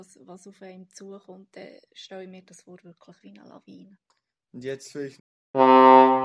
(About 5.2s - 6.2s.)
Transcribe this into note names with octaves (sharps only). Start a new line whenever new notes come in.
C3